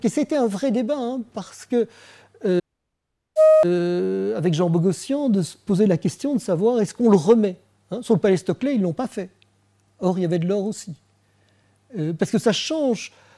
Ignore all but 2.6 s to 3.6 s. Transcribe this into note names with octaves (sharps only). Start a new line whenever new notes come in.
D#5